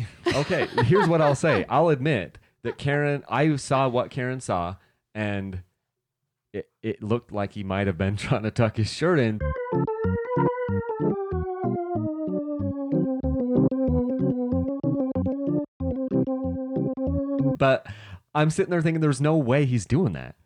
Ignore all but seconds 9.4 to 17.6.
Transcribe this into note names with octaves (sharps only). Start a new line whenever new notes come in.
D2 C5
B4
C#3 F3 A4
A4
F#2 A#4
B4
C#3 F3 A#4
B4
G2 A#4
A4
D3 F3 G#3
G4
E2 F#4
B2 G3 F4
A2 D#4
F#3 D4
G2 C#4
D#3 F#3 C4
D2 C4
B3
C3 D#3 G3 C4
C4
D#2 B3
C4
C#3 F#3
B3
F2 C4
C#4
C3 D#3 C#4
C4
F#2 C4
C4
C#4
D3 F3 D4
E2 C4
B3
C4
C3 E3 G3 C4
C4
F2
C#3 E3 G3
C4
E2 C#4
C#3 C4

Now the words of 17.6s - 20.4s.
But I'm sitting there thinking, there's no way he's doing that.